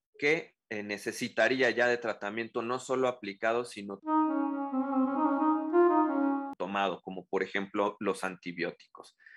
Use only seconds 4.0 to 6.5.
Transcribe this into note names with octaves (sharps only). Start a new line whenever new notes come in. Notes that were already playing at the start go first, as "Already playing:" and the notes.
D#4
C#4
C#4
C4
C#4
C4
C#4
D#4
C#4
D#4
F4
D#4
C#4